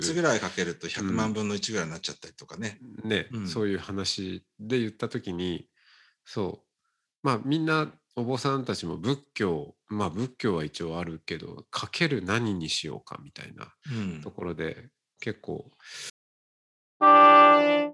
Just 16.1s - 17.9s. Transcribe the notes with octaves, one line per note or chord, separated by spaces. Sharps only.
E3 F3 D4 G4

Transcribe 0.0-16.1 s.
3つぐらいかけると100万分の1ぐらいになっちゃったりとかね。ね、うんそういう話で言ったときに、そう。まあみんなお坊さんたちも仏教、まあ仏教は一応あるけど、かける何にしようかみたいなうんところで結構